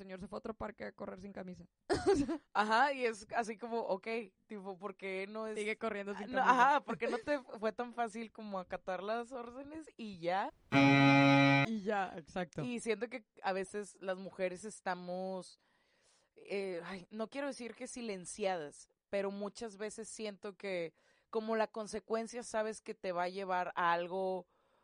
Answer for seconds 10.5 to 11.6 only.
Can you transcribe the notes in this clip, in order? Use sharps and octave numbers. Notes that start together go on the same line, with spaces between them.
C#3